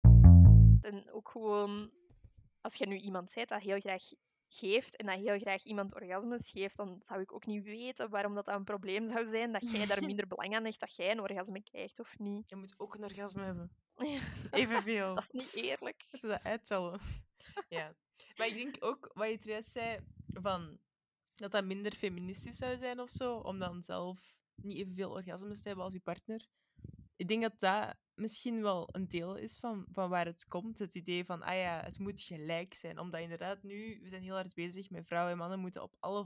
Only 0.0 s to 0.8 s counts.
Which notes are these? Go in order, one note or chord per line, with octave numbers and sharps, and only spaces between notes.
A#1
F2
A1